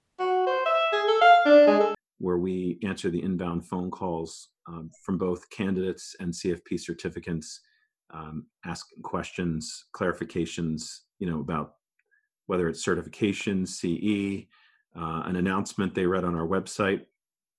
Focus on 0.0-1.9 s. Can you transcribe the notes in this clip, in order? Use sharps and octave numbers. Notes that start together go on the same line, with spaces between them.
F#4
C5
E5
G#4
A4
F5
D4
G#3
A4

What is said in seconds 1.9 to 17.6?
where we answer the inbound phone calls um, from both candidates and CFP certificants, um, asking questions, clarifications, you know, about whether it's certification, CE, uh, an announcement they read on our website.